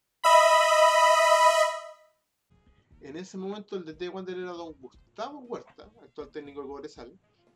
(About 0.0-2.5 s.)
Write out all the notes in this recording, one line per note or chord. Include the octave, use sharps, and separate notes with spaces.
D#5 E5 B5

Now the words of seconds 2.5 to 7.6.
En ese momento el DT de Wander era don Gustavo Huerta, actual técnico de Cobresal.